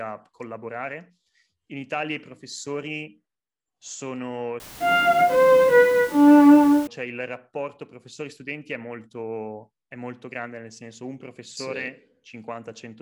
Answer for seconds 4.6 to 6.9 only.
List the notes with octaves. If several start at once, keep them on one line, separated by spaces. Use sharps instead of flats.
F5
C5
B4
D4